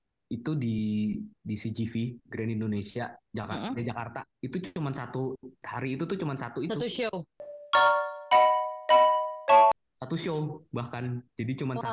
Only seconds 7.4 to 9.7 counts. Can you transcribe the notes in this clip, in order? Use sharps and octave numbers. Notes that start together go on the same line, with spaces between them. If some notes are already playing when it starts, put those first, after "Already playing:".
Already playing: D5
D5 F#5 A#5 C#6 F6
D#5 F#5 B5
D#5 F#5 B5
C#5 E5 A5 C#6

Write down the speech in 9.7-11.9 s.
satu show bahkan. Jadi cuma Wah.